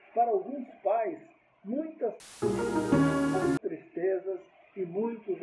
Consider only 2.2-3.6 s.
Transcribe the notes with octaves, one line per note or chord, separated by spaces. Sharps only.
C2 A#2 G#4
A#4
D#4
D#2 D#3 C#4
F#4
C#3 F4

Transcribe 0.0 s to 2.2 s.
para alguns pais muitas